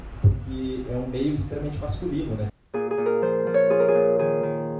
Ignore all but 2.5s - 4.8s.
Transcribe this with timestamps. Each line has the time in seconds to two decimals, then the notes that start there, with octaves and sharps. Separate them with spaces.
2.73 A#2 G#4
2.91 G#4
2.98 A#2
3.06 A#4
3.22 F3 C5
3.47 F3
3.54 C#5
3.70 F4 G#4
3.80 A#4
3.88 G#4
3.94 A#2
4.19 D#3 G#4
4.43 D#3